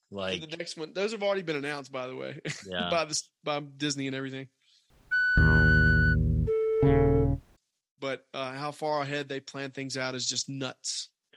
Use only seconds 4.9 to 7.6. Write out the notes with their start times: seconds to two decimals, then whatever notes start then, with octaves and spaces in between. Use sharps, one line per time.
5.11 F#6
5.37 A1 D#2
6.47 A4
6.83 D#1 C#3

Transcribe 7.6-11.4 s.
But uh, how far ahead they plan things out is just nuts.